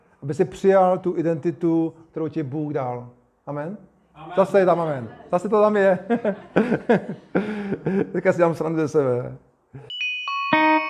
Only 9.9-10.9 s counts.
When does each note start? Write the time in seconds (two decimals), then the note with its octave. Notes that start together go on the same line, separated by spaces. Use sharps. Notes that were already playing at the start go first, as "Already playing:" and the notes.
Already playing: F#7
10.01 D#7
10.28 C#6
10.53 D#4 C#7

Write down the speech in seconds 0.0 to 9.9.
aby si přijal tu identitu, kterou ti Bůh dal. Amen? amen. Zase je tam amen. Zase to tam je. teďka si dám srandu ze sebe.